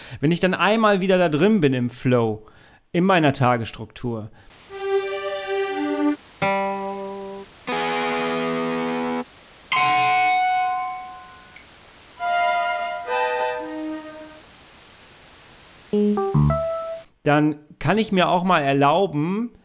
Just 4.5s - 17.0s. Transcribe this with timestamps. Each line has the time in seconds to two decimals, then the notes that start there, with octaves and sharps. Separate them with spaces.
4.68 G4
5.01 D5
5.32 G4
5.67 D4
6.42 G3
7.68 B3 G#4
9.73 F#5 C6
12.21 D#5 F5 B5
13.07 B4 D#5 G5 A5
13.59 D#4
15.93 G#3
16.17 G4
16.34 D2
16.50 E5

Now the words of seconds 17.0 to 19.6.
dann kann ich mir auch mal erlauben,